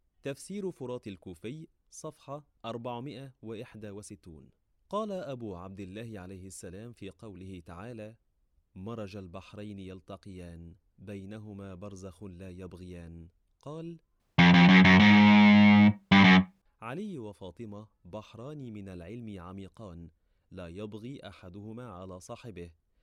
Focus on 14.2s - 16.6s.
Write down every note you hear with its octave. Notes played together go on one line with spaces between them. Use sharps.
F2
F2
F#2
F#2
G#2
G2
F#2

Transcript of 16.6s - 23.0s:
علي وفاطمة بحران من العلم عميقان لا يبغي أحدهما على صاحبه.